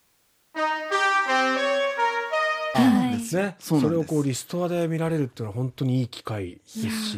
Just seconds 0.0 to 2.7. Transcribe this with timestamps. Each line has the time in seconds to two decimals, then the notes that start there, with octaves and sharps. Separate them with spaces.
0.56 D#4
0.91 G4
1.27 C4
1.57 C#5
1.98 A#4
2.32 D#5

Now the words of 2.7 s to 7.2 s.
そうなんですね。それをこうリストアで見られるっていうのは本当にいい機会ですし。